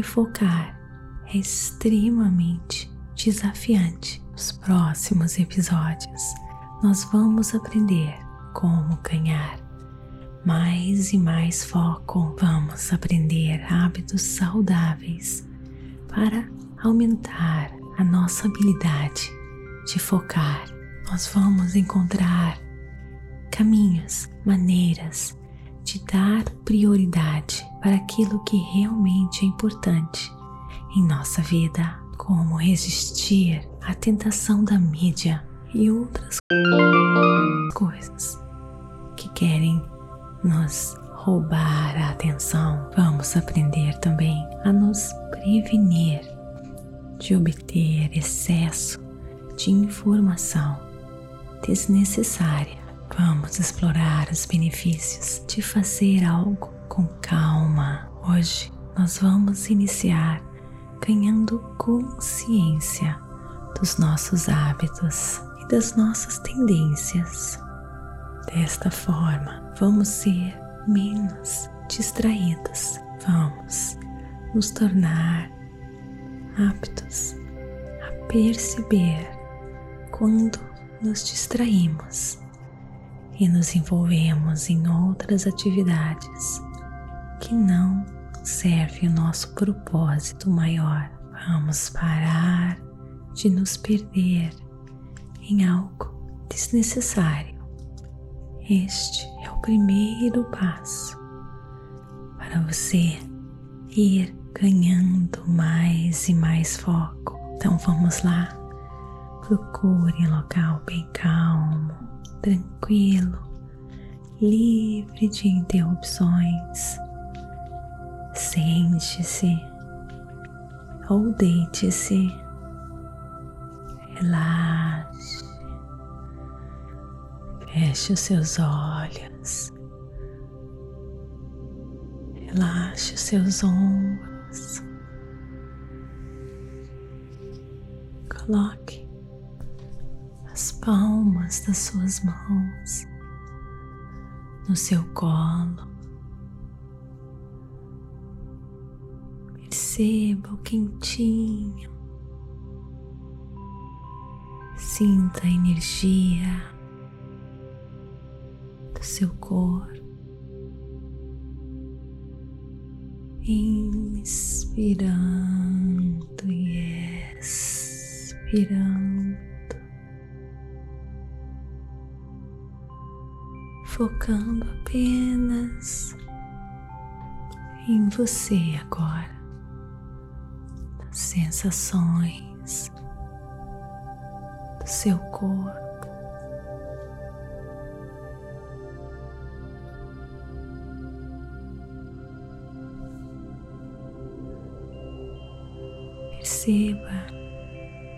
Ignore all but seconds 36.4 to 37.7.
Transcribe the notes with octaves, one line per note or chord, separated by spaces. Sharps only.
F3 G6
F6
A#3 D4
C6
F3 D6
A#3 D4
D#6
D#3 D#6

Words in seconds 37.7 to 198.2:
coisas que querem nos roubar a atenção, vamos aprender também a nos prevenir de obter excesso de informação desnecessária. Vamos explorar os benefícios de fazer algo com calma. Hoje nós vamos iniciar ganhando consciência dos nossos hábitos e das nossas tendências. Desta forma, vamos ser menos distraídos. Vamos nos tornar aptos a perceber quando nos distraímos e nos envolvemos em outras atividades que não servem o nosso propósito maior. Vamos parar de nos perder em algo desnecessário este é o primeiro passo para você ir ganhando mais e mais foco. Então vamos lá. Procure um local bem calmo, tranquilo, livre de interrupções. Sente-se ou deite-se. Relaxe. Feche os seus olhos. Relaxe os seus ombros. Coloque palmas das suas mãos no seu colo. Perceba o quentinho. Sinta a energia seu corpo, inspirando e expirando, focando apenas em você agora, nas sensações do seu corpo. Perceba